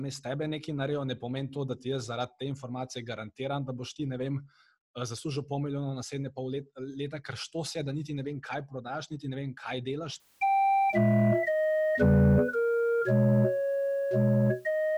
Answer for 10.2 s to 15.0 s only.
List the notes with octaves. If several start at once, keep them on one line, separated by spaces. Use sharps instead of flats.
G5
A#2 G#3 E5
D#5
E2 C#3 G3 B4
A#4
B2 G#3 C#5
B2 G#3
D#5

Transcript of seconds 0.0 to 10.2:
mestu tebe nekaj naredil, ne pomeni to, da ti jaz zaradi te informacije garantiram, da boš ti, ne vem, zaslužil pol milijona naslednje pol leta, ker što se, da niti ne vem, kaj prodaš, niti ne vem, kaj delaš,